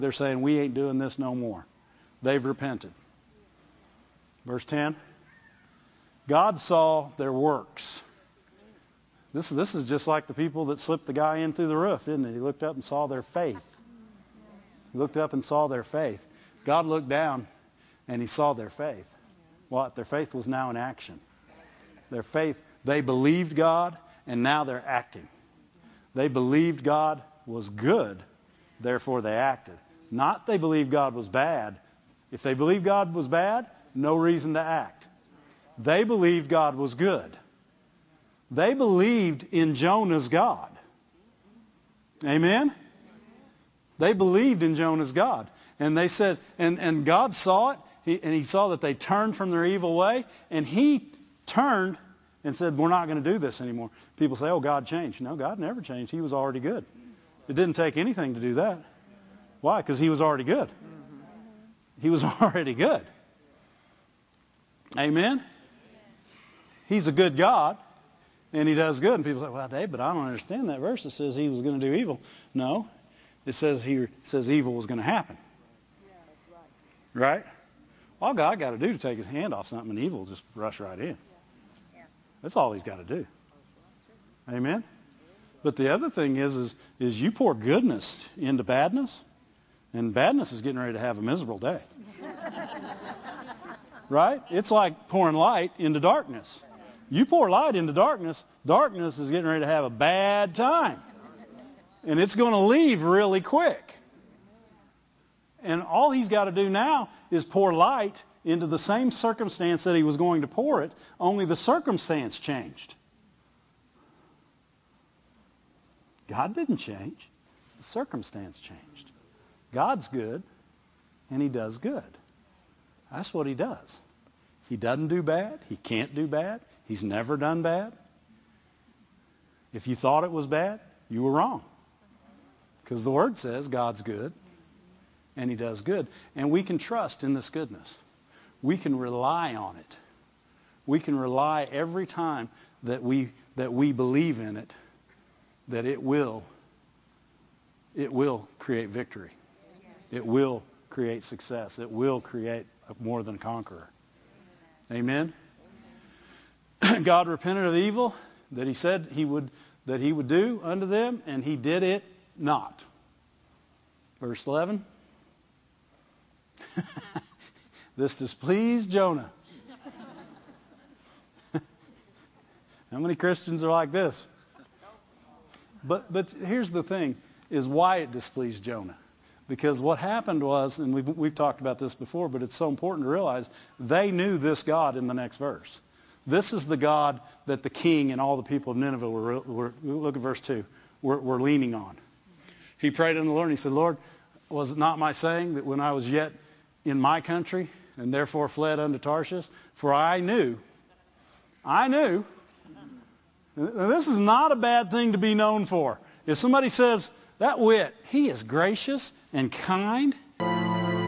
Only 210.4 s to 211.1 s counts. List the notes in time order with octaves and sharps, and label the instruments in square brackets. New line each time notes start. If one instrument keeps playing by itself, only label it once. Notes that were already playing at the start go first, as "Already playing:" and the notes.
Already playing: [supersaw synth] A2 F3 B5